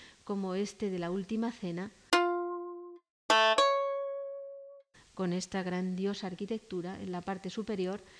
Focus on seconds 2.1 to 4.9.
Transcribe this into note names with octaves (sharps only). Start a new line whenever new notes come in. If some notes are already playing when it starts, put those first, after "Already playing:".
F4
A3
C#5